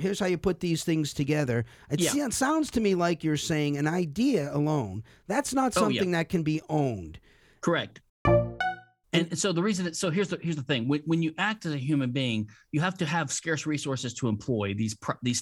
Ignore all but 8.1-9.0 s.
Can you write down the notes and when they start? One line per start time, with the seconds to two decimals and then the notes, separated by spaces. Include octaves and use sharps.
8.25 A#1 A#2 F3 D5
8.60 F#5